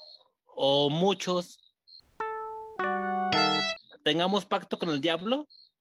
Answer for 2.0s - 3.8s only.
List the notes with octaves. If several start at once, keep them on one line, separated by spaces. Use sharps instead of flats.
A4
G3 F#4 D5 F#5
D#3 A4 E5 F5